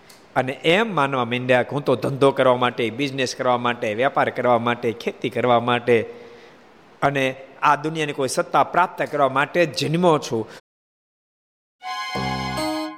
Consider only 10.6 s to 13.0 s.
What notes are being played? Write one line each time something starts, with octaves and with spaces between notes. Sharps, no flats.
F#5 G#5 C6
C2
D#4